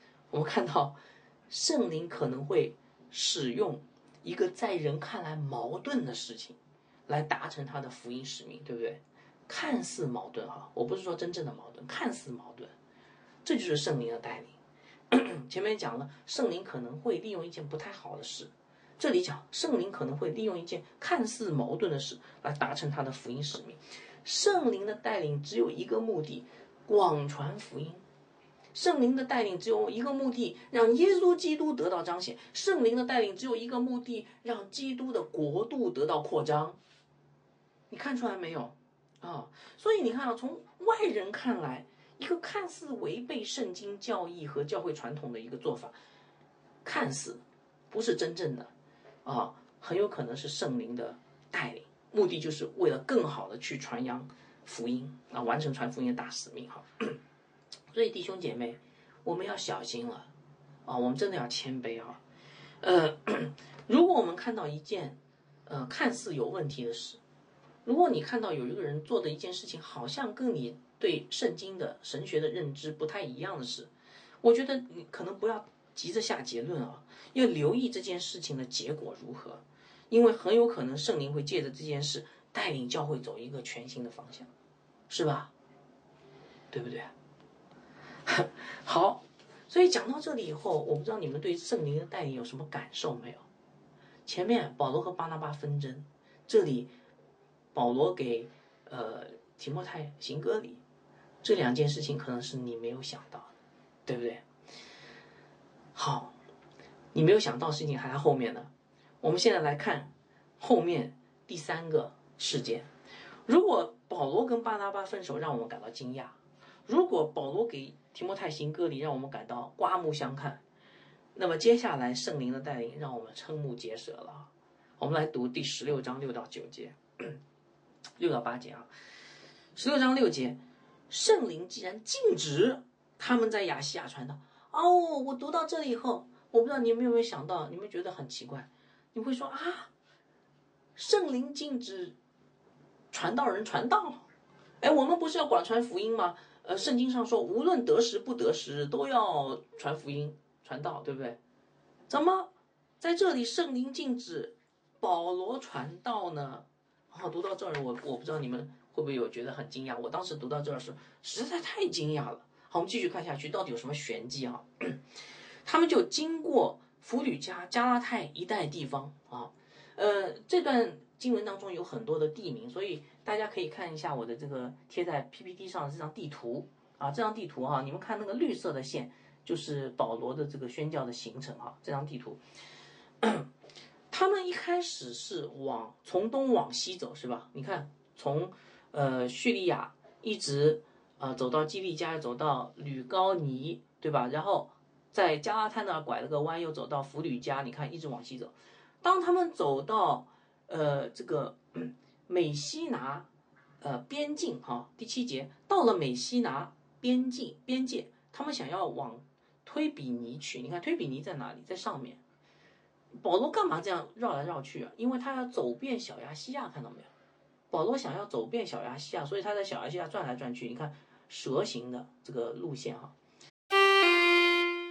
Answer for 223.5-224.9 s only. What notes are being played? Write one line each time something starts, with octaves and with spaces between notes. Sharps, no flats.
G4
F4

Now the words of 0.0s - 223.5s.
我们看到圣灵可能会使用一个在人看来矛盾的事情，来达成他的福音使命，对不对？看似矛盾哈，我不是说真正的矛盾，看似矛盾，这就是圣灵的带领。前面讲了，圣灵可能会利用一件不太好的事，这里讲圣灵可能会利用一件看似矛盾的事来达成他的福音使命。圣灵的带领只有一个目的，广传福音。圣灵的带领只有一个目的，让耶稣基督得到彰显。圣灵的带领只有一个目的，让基督的国度得到扩张。你看出来没有？啊，所以你看啊，从外人看来，一个看似违背圣经教义和教会传统的一个做法，看似不是真正的，啊，很有可能是圣灵的带领，目的就是为了更好的去传扬福音啊，完成传福音的大使命哈。所以弟兄姐妹，我们要小心了啊，我们真的要谦卑哈。呃，如果我们看到一件呃看似有问题的事，如果你看到有一个人做的一件事情，好像跟你对圣经的神学的认知不太一样的事，我觉得你可能不要急着下结论啊，要留意这件事情的结果如何，因为很有可能圣灵会借着这件事带领教会走一个全新的方向，是吧？对不对？好，所以讲到这里以后，我不知道你们对圣灵的带领有什么感受没有？前面保罗和巴拿巴纷争，这里保罗给呃提莫泰行割礼，这两件事情可能是你没有想到的，对不对？好，你没有想到事情还在后面呢。我们现在来看后面第三个事件。如果保罗跟巴拿巴分手让我们感到惊讶，如果保罗给提摩太行割礼让我们感到刮目相看，那么接下来圣灵的带领让我们瞠目结舌了。我们来读第十六章六到九节，六到八节啊。十六章六节，圣灵既然禁止他们在亚细亚传道。哦，我读到这里以后，我不知道你们有没有想到，你们觉得很奇怪，你会说啊，圣灵禁止传道人传道，哎，我们不是要广传福音吗？呃，圣经上说，无论得时不得时，都要传福音、传道，对不对？怎么在这里圣灵禁止保罗传道呢？好，读到这儿，我我不知道你们会不会有觉得很惊讶。我当时读到这儿是，实在太惊讶了。好，我们继续看下去，到底有什么玄机啊？他们就经过弗吕加、加拉泰一带地方啊。呃，这段经文当中有很多的地名，所以大家可以看一下我的这个贴在 PPT 上的这张地图 啊。这张地图哈，你们看那个绿色的线，就是保罗的这个宣教的行程哈。这张地图，他们一开始是往从东往西走，是吧？你看，从呃叙利亚一直。啊，走到基利加，走到吕高尼，对吧？然后在加拉滩那儿拐了个弯，又走到弗吕加。你看，一直往西走。当他们走到呃这个美西拿呃边境哈，第七节到了美西拿边境边界，他们想要往推比尼去。你看推比尼在哪里？在上面。保罗干嘛这样绕来绕去啊？因为他要走遍小亚细亚，看到没有？保罗想要走遍小亚细亚，所以他在小亚细亚转来转去。你看。蛇形的这个路线哈，